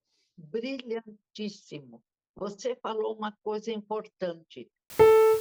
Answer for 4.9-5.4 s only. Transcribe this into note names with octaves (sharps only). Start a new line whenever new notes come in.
A4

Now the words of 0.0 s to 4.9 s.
Brilhantíssimo. Você falou uma coisa importante.